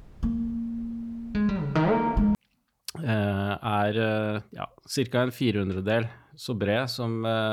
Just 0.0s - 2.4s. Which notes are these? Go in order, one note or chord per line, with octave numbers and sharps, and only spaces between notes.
A#3
G#3
G3
C#3
D#3
A#3
G#3